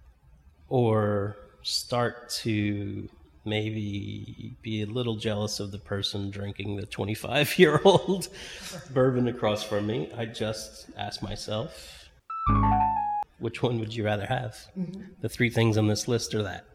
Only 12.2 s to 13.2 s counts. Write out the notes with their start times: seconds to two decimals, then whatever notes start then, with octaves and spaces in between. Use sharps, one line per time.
12.30 E6
12.46 G#1 G#2 G#3 C#4 D6
12.55 C#6
12.63 A5
12.71 F#5
12.80 A5
12.96 G#5